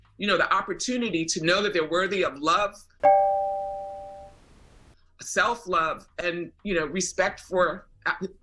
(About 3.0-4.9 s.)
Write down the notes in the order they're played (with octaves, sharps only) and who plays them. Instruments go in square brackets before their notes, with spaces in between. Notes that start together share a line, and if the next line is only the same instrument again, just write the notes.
[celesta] D5 G5